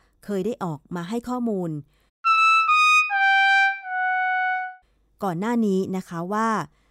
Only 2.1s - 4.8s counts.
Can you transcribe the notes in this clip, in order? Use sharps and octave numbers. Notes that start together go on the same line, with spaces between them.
E6
D#6
G5
F#5